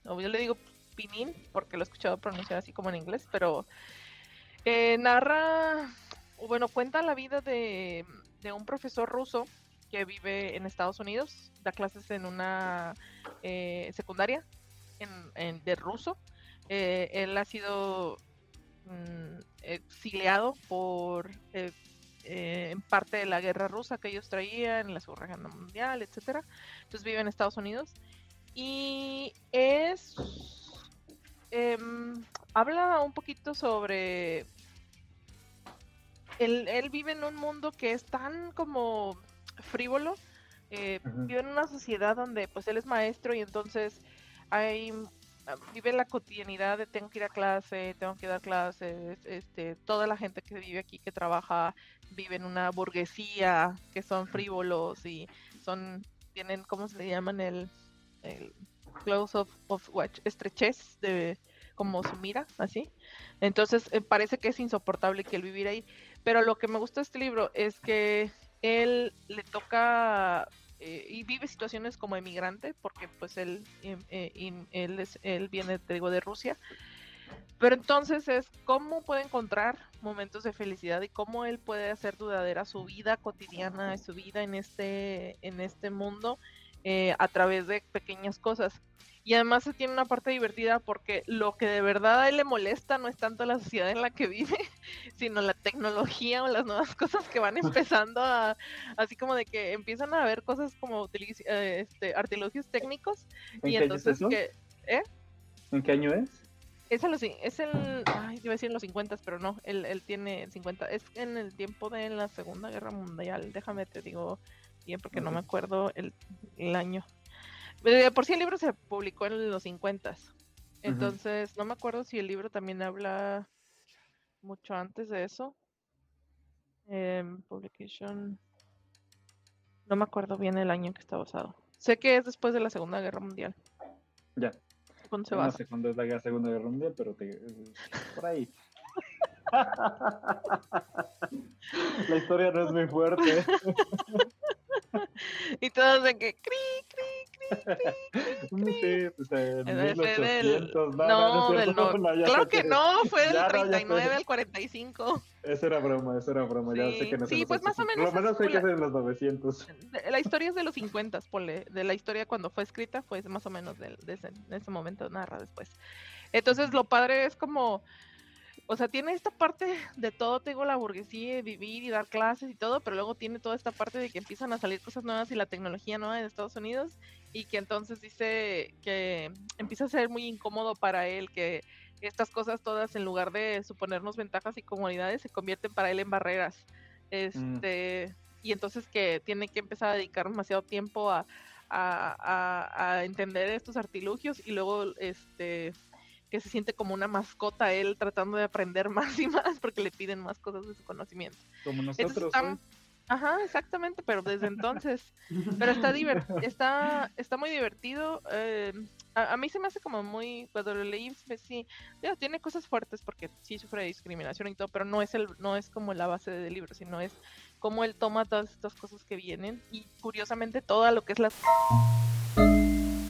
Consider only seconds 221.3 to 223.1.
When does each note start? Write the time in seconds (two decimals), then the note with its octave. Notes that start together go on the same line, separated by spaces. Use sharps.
221.44 E5 A#5 C6
221.71 A#2
222.37 A1 G#3 D4 D#5 E5 C7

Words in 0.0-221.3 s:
O yo le digo Pinin porque lo he escuchado pronunciar así como en inglés, pero. Eh, narra. Bueno, cuenta la vida de, un profesor ruso que vive en Estados Unidos. Da clases en una eh, secundaria de ruso eh, él ha sido mm, exiliado por eh, en parte de la guerra rusa que ellos traían, la Segunda Guerra Mundial, etcétera. Entonces vive en Estados Unidos y es em, habla un poquito sobre él, él, vive en un mundo que es tan como frívolo. vive en una sociedad donde pues él es maestro y entonces hay vive la cotidianidad de tengo que ir a clase, tengo que dar clases, este, toda la gente que vive aquí, que trabaja, vive en una burguesía, que son frívolos y son, tienen, ¿cómo se le llaman? El, el close of, of watch, estrechez de como su mira, así. Entonces eh, parece que es insoportable que él vivir ahí. Pero lo que me gusta de este libro es que él le toca eh, y vive situaciones como emigrante, porque pues él, eh, es, él viene, te digo, de Rusia. Pero entonces es cómo puede encontrar momentos de felicidad y cómo él puede hacer dudadera su vida cotidiana, su vida en este, en este mundo eh, a través de pequeñas cosas. Y además se tiene una parte divertida porque lo que de verdad a él le molesta no es tanto la sociedad en la que vive, sino la tecnología o las nuevas cosas que van empezando a, así como de que empiezan a ver cosas como eh, este, artilugios técnicos. y entonces que, ¿eh? ¿En qué año es? Es, el, es el, ay, iba a decir en los 50, pero no, él, él tiene 50, es en el tiempo de la Segunda Guerra Mundial, déjame te digo bien porque no me acuerdo el, el año. Eh, por si el libro se publicó en los 50. Entonces, no me acuerdo si el libro también habla mucho antes de eso. Em, publication. No me acuerdo bien el año en que está basado. Sé que es después de la Segunda Guerra Mundial. Ya. ¿Cuándo se no sé cuándo es la Segunda Guerra Mundial, pero te, por ahí. La historia no es muy fuerte. y todos de que cri, cri, cri, cri, Sí, pues en Ese fue del- 1800, no, No, no, del no. ya Claro que no, fue del Ya, no, ya 39 sé. al 45. Esa era broma, esa era broma, ya Sí, sé que no sí, pues más o 800. menos lo menos sé que es en los 900. De- La historia es de los 50, ponle. De la historia cuando fue escrita, fue más o menos del- de, ese, de ese momento, narra después. Entonces, lo padre es como. O sea, tiene esta parte de todo, tengo la burguesía, de vivir y dar clases y todo, pero luego tiene toda esta parte de que empiezan a salir cosas nuevas y la tecnología nueva en Estados Unidos y que entonces dice que empieza a ser muy incómodo para él, que estas cosas todas en lugar de suponernos ventajas y comodidades se convierten para él en barreras. Este, y entonces que tiene que empezar a dedicar demasiado tiempo a, a, a- a entender estos artilugios y luego este que se siente como una mascota él tratando de aprender más y más porque le piden más cosas de su conocimiento. Como nosotros. está- ¿eh? Ajá, exactamente, pero desde entonces. Pero está diver- está, está muy divertido. eh, a, a mí se me hace como muy, cuando lo leí, pues sí, ya, tiene cosas fuertes porque sí sufre de discriminación y todo, pero no es el, no es como la base del libro, sino es cómo él toma todas estas cosas que vienen y curiosamente todo lo que es la